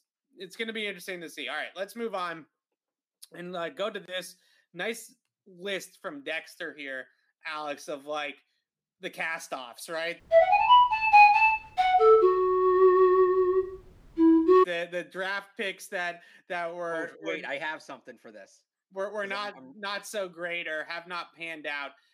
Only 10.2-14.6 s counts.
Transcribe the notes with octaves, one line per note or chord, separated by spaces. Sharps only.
E5
F#5
G#5
A5
B5
A5
G#5
A5
F#5
A4
F#4
E4
F#4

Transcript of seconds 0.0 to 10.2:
It's going to be interesting to see. All right, let's move on and uh, go to this nice list from Dexter here, Alex, of like the cast-offs, right?